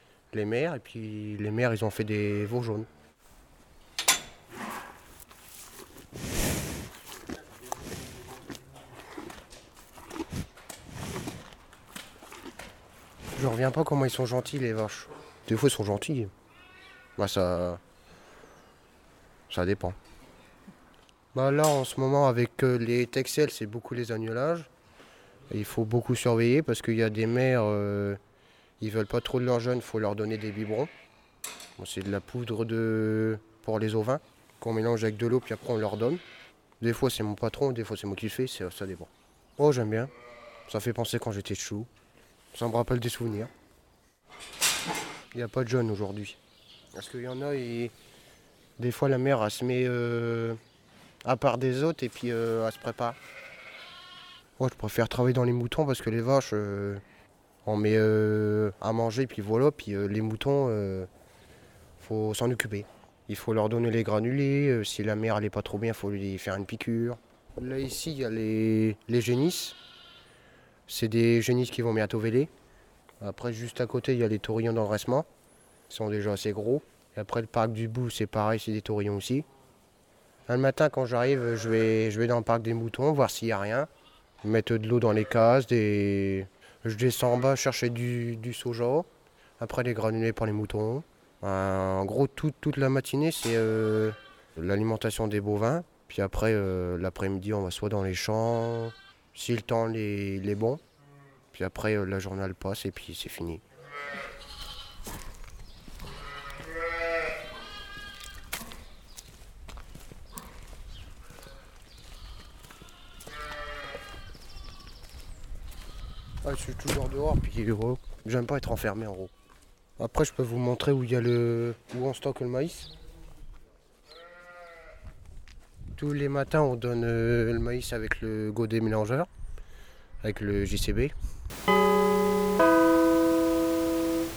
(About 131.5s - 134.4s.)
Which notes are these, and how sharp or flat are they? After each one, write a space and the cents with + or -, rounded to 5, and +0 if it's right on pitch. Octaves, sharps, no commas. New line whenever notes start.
G3 -45 G#4 +0 B5 +35
E4 -5 B4 +35 D#6 +0